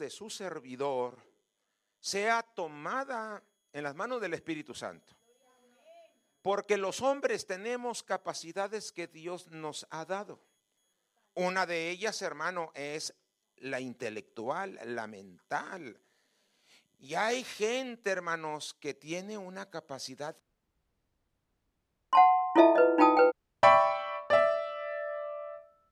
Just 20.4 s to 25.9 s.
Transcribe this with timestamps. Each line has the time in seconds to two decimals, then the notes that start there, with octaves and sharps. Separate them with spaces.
22.13 F#5 A5 C6
22.56 E4 F4 A4 D#5 E5 A5
22.75 B4 D#5
22.98 D#4 F4 G5 A5 D#6
23.17 B4 G5
23.63 D5 E5 G5 B5 C#6
24.30 D5 E5